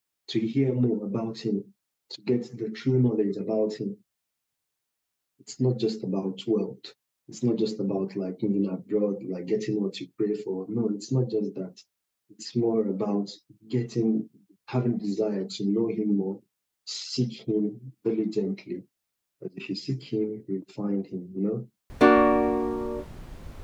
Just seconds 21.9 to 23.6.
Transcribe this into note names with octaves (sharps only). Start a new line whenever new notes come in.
A#3 D4 F#4 A#4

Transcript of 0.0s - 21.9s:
to hear more about him, to get the true knowledge about him. It's not just about wealth. It's not just about like moving abroad, like getting what you pray for. No, it's not just that. It's more about getting, having desire to know him more, seek him diligently. But if you seek him, you'll find him, you know?